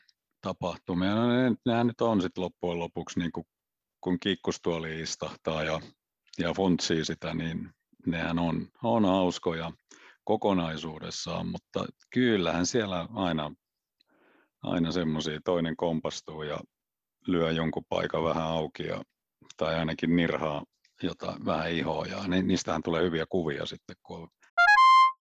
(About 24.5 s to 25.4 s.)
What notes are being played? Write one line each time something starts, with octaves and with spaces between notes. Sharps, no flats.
F5
G#5
C6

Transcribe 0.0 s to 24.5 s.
tapahtumia. No, nehän nyt on sitten loppujen lopuksi, niin kuin, kun kikkustuoli istahtaa ja, ja funtsii sitä, niin nehän on, on hauskoja kokonaisuudessaan, mutta kyllähän siellä aina, aina semmoisia, toinen kompastuu ja lyö jonkun paikan vähän auki ja, tai ainakin nirhaa jota vähän ihoa ja niistähän tulee hyviä kuvia sitten, kun